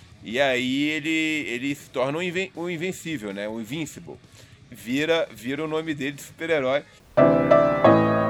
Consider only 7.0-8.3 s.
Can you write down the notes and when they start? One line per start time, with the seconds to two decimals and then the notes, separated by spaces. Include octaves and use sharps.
7.17 D2 C3 E3 D5 E5
7.51 D5 E5
7.84 A1 A2 E3 C#5 D#5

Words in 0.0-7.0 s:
E aí ele, ele se torna o, inven, o invencível, né? O Invincible. Vira, vira o nome dele de super-herói